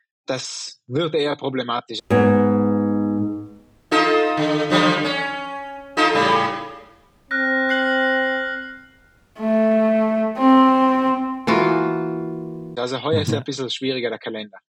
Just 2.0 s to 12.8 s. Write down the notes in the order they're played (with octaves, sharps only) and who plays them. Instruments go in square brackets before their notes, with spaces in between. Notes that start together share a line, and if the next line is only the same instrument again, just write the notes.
[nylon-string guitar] G#2 B3
[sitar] D#4 F4 A4
D3
D3 F3 G3
C#4
D#4 F4 A4
A2 C#3 G3
[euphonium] C4 [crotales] F6 F#6 A#6
[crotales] F#6 C7 F#7
[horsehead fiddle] A3
C4
[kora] E3 A#3 F4 F#4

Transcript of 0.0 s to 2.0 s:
das wird eher problematisch.